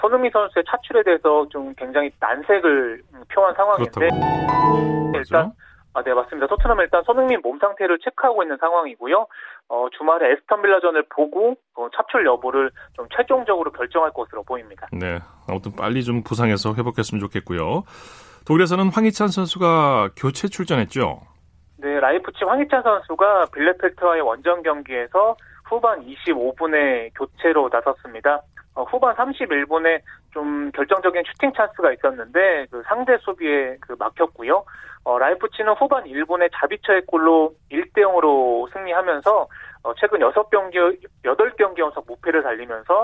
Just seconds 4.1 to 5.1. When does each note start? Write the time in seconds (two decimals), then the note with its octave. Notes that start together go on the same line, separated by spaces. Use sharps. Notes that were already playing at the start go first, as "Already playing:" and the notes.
Already playing: F#1 F#2 D#3 F#3 B3 F#5 G#5
4.22 A5
4.34 A5
4.48 B5
4.61 D#3 A3 A5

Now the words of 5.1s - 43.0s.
일단 아, 네, 맞습니다. 토트넘은 일단 손흥민 몸 상태를 체크하고 있는 상황이고요. 어, 주말에 에스턴 빌라전을 보고 어, 차출 여부를 좀 최종적으로 결정할 것으로 보입니다. 네, 아무튼 빨리 좀 부상에서 회복했으면 좋겠고요. 독일에서는 황희찬 선수가 교체 출전했죠. 네, 라이프치 황희찬 선수가 빌레펠트와의 원정 경기에서 후반 25분에 교체로 나섰습니다. 어, 후반 31분에 좀 결정적인 슈팅 찬스가 있었는데 그 상대 수비에 그 막혔고요. 어, 라이프치는 후반 1분에 자비처의 골로 1대 0으로 승리하면서 어, 최근 6경기 8경기 연속 무패를 달리면서